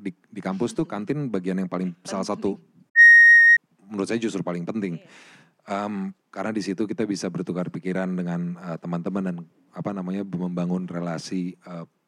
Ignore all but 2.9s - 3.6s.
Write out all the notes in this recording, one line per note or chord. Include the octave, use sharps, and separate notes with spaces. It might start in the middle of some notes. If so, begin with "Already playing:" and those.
A#6